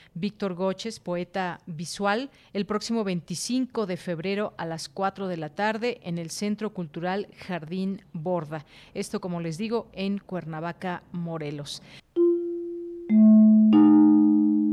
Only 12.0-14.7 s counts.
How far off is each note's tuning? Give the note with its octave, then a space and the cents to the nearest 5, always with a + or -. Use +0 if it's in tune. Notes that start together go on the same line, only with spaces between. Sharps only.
F4 -25
A3 -30
D#4 -25